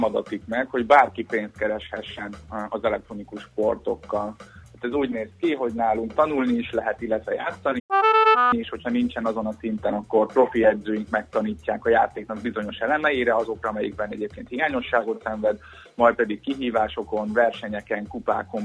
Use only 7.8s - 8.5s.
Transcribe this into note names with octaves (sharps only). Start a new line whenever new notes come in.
G4
A4
A4
A4
B3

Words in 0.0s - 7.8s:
adatik meg, hogy bárki pénzt kereshessen az elektronikus sportokkal. Hát ez úgy néz ki, hogy nálunk tanulni is lehet, illetve játszani